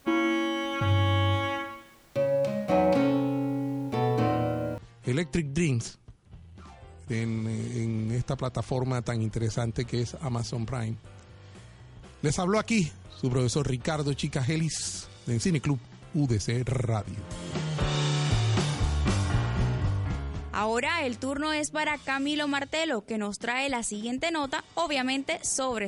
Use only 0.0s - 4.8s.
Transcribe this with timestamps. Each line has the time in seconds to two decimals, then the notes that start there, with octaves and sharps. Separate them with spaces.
0.07 A#3 C#4 E4
0.81 G2 C#4
2.16 C#3
2.47 G#3
2.68 E2 F#3 D#4 E5 G#5
2.95 C3 C#4 A4
3.92 B2 A4
4.18 E2 A#2 A#3 C4 D#4